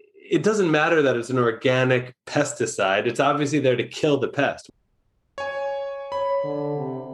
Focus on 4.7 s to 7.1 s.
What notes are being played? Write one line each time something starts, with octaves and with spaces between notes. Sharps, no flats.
C#5 G#5
C#5 B5
D3
C3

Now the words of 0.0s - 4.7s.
it doesn't matter that it's an organic pesticide. It's obviously there to kill the pest.